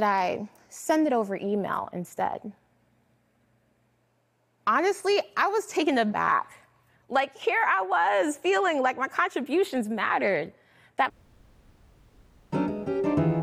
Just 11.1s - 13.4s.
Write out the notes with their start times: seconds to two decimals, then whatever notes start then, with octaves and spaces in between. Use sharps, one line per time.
12.52 F#3 A3 B3 C#4 D4
12.68 G#3
12.86 C#4 G4
13.04 D4 D#4 F4 C5 D5
13.17 D#3 E3 E4 F4 G#4